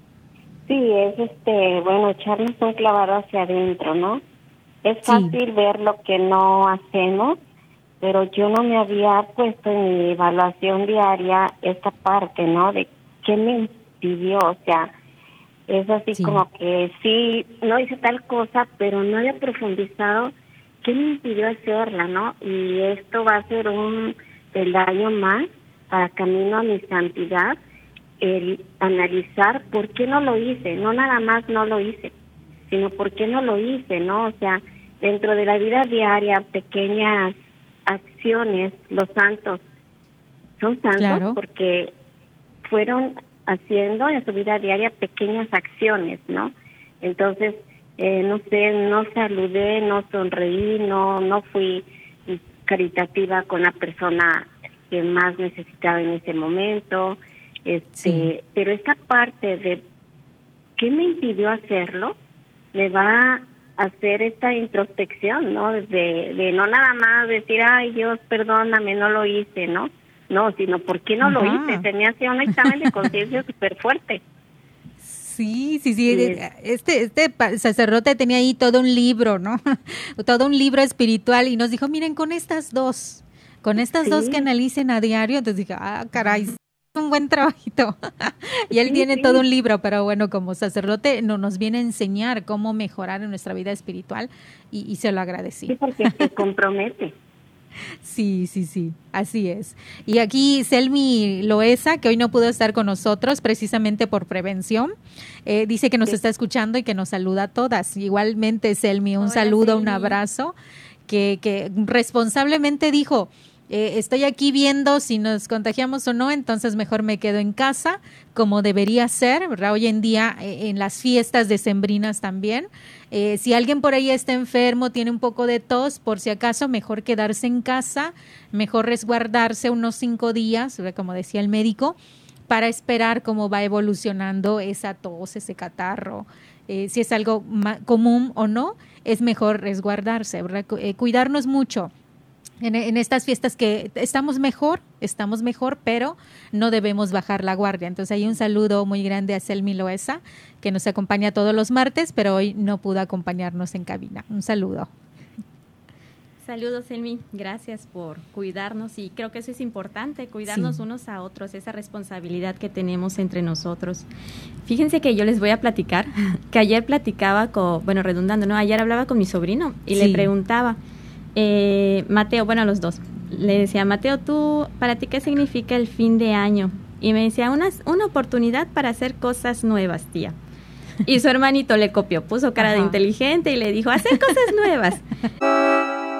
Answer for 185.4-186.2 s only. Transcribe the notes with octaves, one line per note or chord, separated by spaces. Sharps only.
C#4 E4 G4 E6
C#4 E4 G4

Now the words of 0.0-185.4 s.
Sí, es este, bueno, echarnos un clavado hacia adentro, ¿no? Es fácil ver lo que no hacemos, pero yo no me había puesto en mi evaluación diaria esta parte, ¿no? De qué me impidió, o sea, es así como que sí, no hice tal cosa, pero no había profundizado qué me impidió hacerla, ¿no? Y esto va a ser un peldaño más para camino a mi santidad el analizar por qué no lo hice, no nada más no lo hice, sino por qué no lo hice, ¿no? O sea, dentro de la vida diaria, pequeñas acciones, los santos son santos porque fueron haciendo en su vida diaria pequeñas acciones, ¿no? Entonces, eh, no sé, no saludé, no sonreí, no, no fui caritativa con la persona que más necesitaba en ese momento, este, Pero esta parte de qué me impidió hacerlo, me va a hacer esta introspección, ¿no? De, de no nada más decir, ay Dios, perdóname, no lo hice, ¿no? No, sino por qué no lo hice. Tenía así un examen de conciencia súper fuerte. Sí, sí, sí. Este, este sacerdote tenía ahí todo un libro, ¿no? todo un libro espiritual y nos dijo, miren, con estas dos, con estas dos que analicen a diario, entonces dije, ah, caray, un buen trabajito. y él tiene todo un libro, pero bueno, como sacerdote no, nos viene a enseñar cómo mejorar en nuestra vida espiritual y, se lo agradecí. Sí, porque se compromete. Sí, sí, sí, así es. Y aquí Selmi Loesa, que hoy no pudo estar con nosotros precisamente por prevención, eh, dice que nos está escuchando y que nos saluda a todas. Igualmente, Selmi, un saludo, un abrazo, que, que responsablemente dijo, eh, estoy aquí viendo si nos contagiamos o no, entonces mejor me quedo en casa, como debería ser, ¿verdad? Hoy en día eh, en las fiestas decembrinas también. Eh, si alguien por ahí está enfermo, tiene un poco de tos, por si acaso, mejor quedarse en casa, mejor resguardarse unos cinco días, como decía el médico, para esperar cómo va evolucionando esa tos, ese catarro. si es algo común o no, es mejor resguardarse, ¿verdad? cuidarnos mucho en, estas fiestas que estamos mejor, estamos mejor, pero no debemos bajar la guardia. Entonces hay un saludo muy grande a Selmi Loesa, que nos acompaña todos los martes, pero hoy no pudo acompañarnos en cabina. Un saludo. Saludos, Selmi. Gracias por cuidarnos y creo que eso es importante, cuidarnos unos a otros, esa responsabilidad que tenemos entre nosotros. Fíjense que yo les voy a platicar, que ayer platicaba con, bueno, redundando, ¿no? Ayer hablaba con mi sobrino y le preguntaba, eh, Mateo, bueno, los dos, le decía, Mateo, ¿tú, para ti qué significa el fin de año? Y me decía, una, una oportunidad para hacer cosas nuevas, tía. Y su hermanito le copió, puso cara de inteligente y le dijo, hacer cosas nuevas.